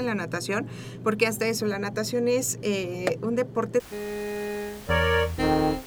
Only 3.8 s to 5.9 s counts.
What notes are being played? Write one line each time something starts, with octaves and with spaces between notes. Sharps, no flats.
G#3
E2 A#4 C#5 D5
D#1 F2 D#3 C4